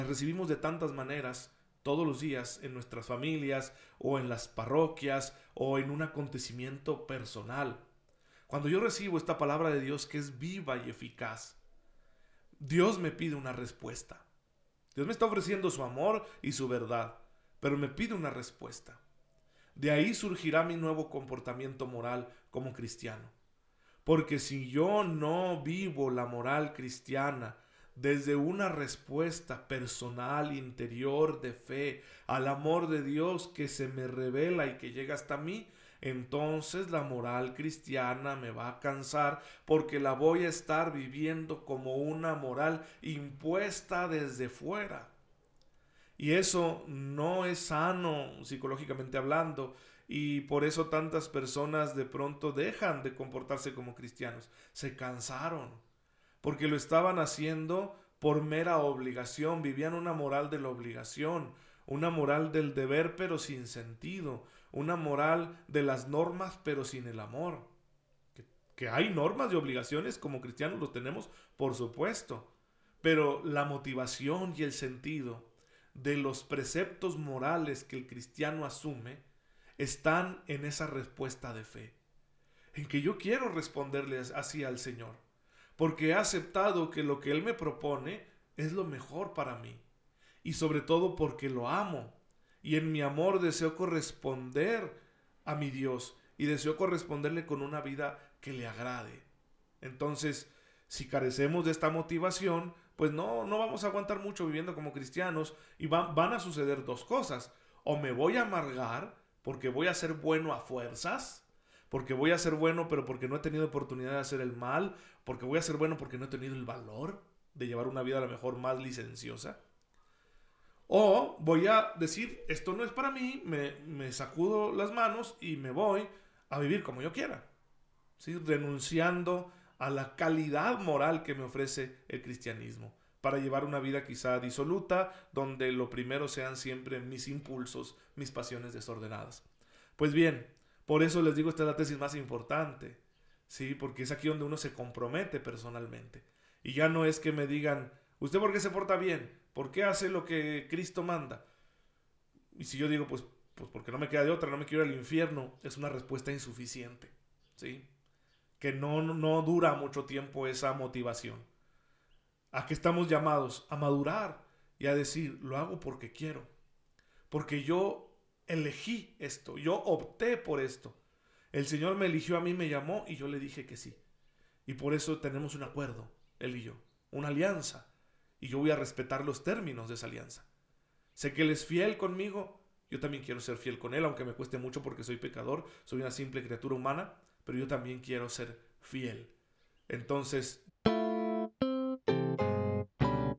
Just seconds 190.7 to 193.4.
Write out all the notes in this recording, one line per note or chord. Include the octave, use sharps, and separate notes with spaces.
A3 E4 F4
C4
C3 E3 C4 G4 A4
G2 B2 G#3 G#4 C5
C#2 B2 D3 G3 C#4 B5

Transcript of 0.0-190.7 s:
la recibimos de tantas maneras, todos los días en nuestras familias o en las parroquias o en un acontecimiento personal. Cuando yo recibo esta palabra de Dios que es viva y eficaz, Dios me pide una respuesta. Dios me está ofreciendo su amor y su verdad, pero me pide una respuesta. De ahí surgirá mi nuevo comportamiento moral como cristiano. Porque si yo no vivo la moral cristiana desde una respuesta personal, interior, de fe, al amor de Dios que se me revela y que llega hasta mí, entonces la moral cristiana me va a cansar porque la voy a estar viviendo como una moral impuesta desde fuera. Y eso no es sano psicológicamente hablando y por eso tantas personas de pronto dejan de comportarse como cristianos. Se cansaron porque lo estaban haciendo por mera obligación, vivían una moral de la obligación, una moral del deber pero sin sentido, una moral de las normas pero sin el amor. Que, hay normas y obligaciones como cristianos los tenemos, por supuesto, pero la motivación y el sentido de los preceptos morales que el cristiano asume están en esa respuesta de fe, en que yo quiero responderle así al Señor porque he aceptado que lo que Él me propone es lo mejor para mí, y sobre todo porque lo amo, y en mi amor deseo corresponder a mi Dios, y deseo corresponderle con una vida que le agrade. Entonces, si carecemos de esta motivación, pues no, no vamos a aguantar mucho viviendo como cristianos y van a suceder dos cosas. O me voy a amargar porque voy a ser bueno a fuerzas, porque voy a ser bueno, pero porque no he tenido oportunidad de hacer el mal, porque voy a ser bueno porque no he tenido el valor de llevar una vida a lo mejor más licenciosa. O voy a decir, esto no es para mí, me, sacudo las manos y me voy a vivir como yo quiera, ¿sí? renunciando a la calidad moral que me ofrece el cristianismo, para llevar una vida quizá disoluta, donde lo primero sean siempre mis impulsos, mis pasiones desordenadas. Pues bien, por eso les digo, esta es la tesis más importante, ¿sí? Porque es aquí donde uno se compromete personalmente. Y ya no es que me digan, ¿usted por qué se porta bien? ¿Por qué hace lo que Cristo manda? Y si yo digo, pues, pues porque no me queda de otra, no me quiero ir al infierno, es una respuesta insuficiente, ¿sí? Que no, no dura mucho tiempo esa motivación. ¿A qué estamos llamados? A madurar y a decir, lo hago porque quiero. Porque yo elegí esto, yo opté por esto. El Señor me eligió a mí, me llamó y yo le dije que sí. Y por eso tenemos un acuerdo, Él y yo, una alianza. Y yo voy a respetar los términos de esa alianza. Sé que Él es fiel conmigo, yo también quiero ser fiel con Él, aunque me cueste mucho porque soy pecador, soy una simple criatura humana, pero yo también quiero ser fiel. Entonces